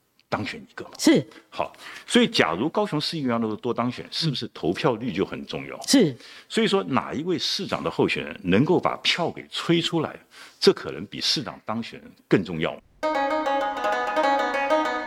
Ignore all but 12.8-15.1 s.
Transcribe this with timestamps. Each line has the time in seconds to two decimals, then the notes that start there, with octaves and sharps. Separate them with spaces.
13.03 D#4
13.15 C#4
13.30 D#4
13.46 C#4
13.61 G#3
13.77 B3
13.84 G#3
13.92 B3
14.07 G#3
14.16 D#4
14.23 C#4
14.39 B3
14.54 C#4
14.70 D#4
14.85 B3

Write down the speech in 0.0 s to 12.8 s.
当选一个嘛是好，所以假如高雄市议员能够多当选，是不是投票率就很重要？是，所以说哪一位市长的候选人能够把票给吹出来，这可能比市长当选更重要。